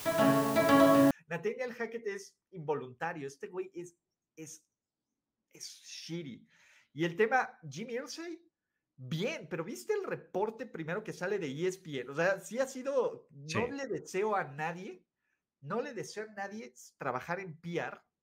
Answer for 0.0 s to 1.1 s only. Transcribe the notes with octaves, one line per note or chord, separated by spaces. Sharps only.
E4
C#3 A3 C#4
E4
C#4
E4
C#3